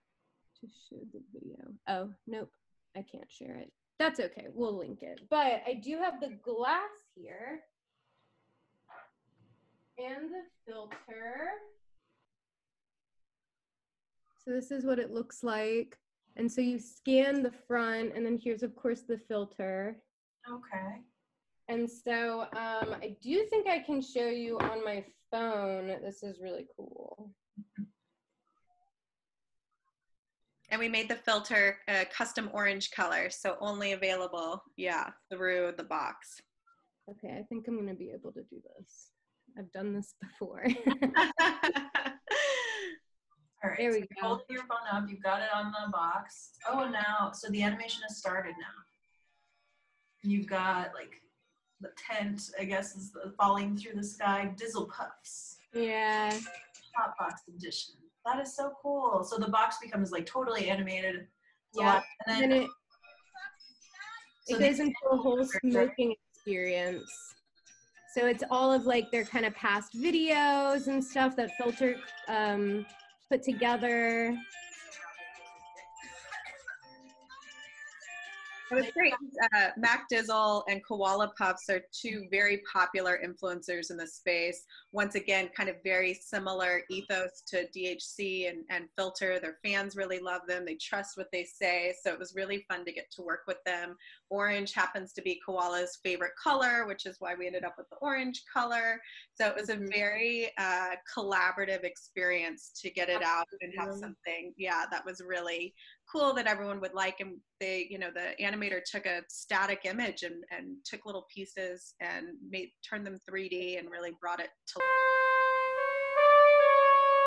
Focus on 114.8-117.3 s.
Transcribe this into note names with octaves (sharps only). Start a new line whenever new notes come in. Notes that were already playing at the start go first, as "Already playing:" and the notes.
Already playing: C5
C#5
D5
C#5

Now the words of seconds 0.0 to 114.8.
to show the video oh nope I can't share it. That's okay. We'll link it. But I do have the glass here and the filter. So this is what it looks like. And so you scan the front, and then here's, of course, the filter. Okay. And so um, I do think I can show you on my phone. This is really cool. And we made the filter a custom orange color, so only available, yeah, through the box. Okay, I think I'm gonna be able to do this. I've done this before. All right. There we so go. Hold your phone up. You've got it on the box. Oh, and now, so the animation has started now. You've got like the tent, I guess, is the, falling through the sky. Dizzle puffs. yeah, Hot box edition. That is so cool. So the box becomes like totally animated. It's Yeah, And and then, then it, so it goes into a whole smoking experience. So it's all of like their kind of past videos and stuff that Philter um, put together. It was great. Uh, Mac Dizzle and Koala Puffs are two very popular influencers in the space. Once again, kind of very similar ethos to DHC and, and Philter. Their fans really love them. They trust what they say. So it was really fun to get to work with them. Orange happens to be Koala's favorite color, which is why we ended up with the orange color. So it was a Mhm. very uh, collaborative experience to get it out and have something, yeah, that was really cool that everyone would like and they you know the animator took a static image and, and took little pieces and made turned them 3d and really brought it to